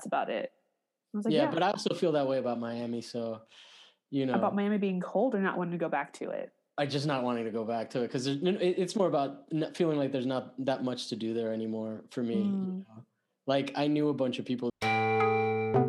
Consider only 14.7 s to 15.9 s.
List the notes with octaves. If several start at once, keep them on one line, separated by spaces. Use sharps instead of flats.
A2 G5
G#4
C3 B3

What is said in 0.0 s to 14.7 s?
about it." I was Like, yeah, yeah, but I also feel that way about Miami. So, you know, about Miami being cold or not wanting to go back to it. I just not wanting to go back to it because it's more about feeling like there's not that much to do there anymore for me. Mm. You know? like I knew a bunch of people